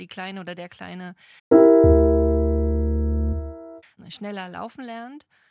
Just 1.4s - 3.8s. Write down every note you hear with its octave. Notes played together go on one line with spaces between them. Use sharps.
E4 G4 A#4
D2